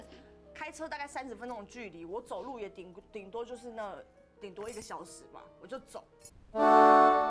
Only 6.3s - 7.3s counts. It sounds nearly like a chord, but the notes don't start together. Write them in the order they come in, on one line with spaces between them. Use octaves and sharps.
A3 D4 F#4 A4